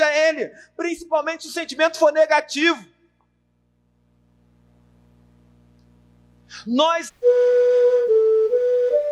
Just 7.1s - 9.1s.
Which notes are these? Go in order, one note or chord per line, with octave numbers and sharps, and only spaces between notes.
B4
A4
B4
D5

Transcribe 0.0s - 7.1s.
a Ele, principalmente se o sentimento for negativo. Nós